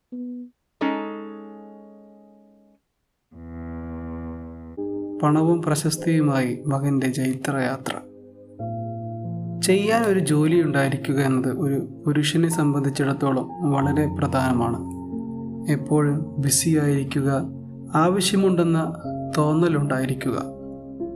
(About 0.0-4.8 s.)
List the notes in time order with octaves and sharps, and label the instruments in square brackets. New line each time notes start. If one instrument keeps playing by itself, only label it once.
[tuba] B3
[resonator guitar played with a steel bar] G#3 C#4 D#4 A4
[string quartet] E2